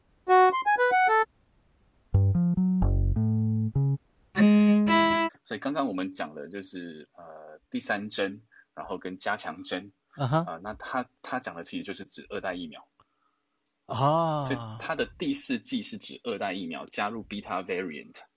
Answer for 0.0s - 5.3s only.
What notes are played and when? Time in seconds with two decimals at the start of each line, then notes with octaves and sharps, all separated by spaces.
0.29 F#4
0.53 C6
0.67 G#5
0.78 B4
0.92 F#5
1.08 A4
2.14 G2
2.35 F3
2.57 F#3
2.82 F#1
3.16 A2
3.75 C#3
4.36 G#3
4.88 E4